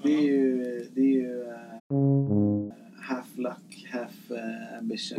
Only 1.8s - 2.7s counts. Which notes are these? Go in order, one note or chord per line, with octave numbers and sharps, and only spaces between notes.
C#3
G#2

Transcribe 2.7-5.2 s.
half luck, half eh, ambition.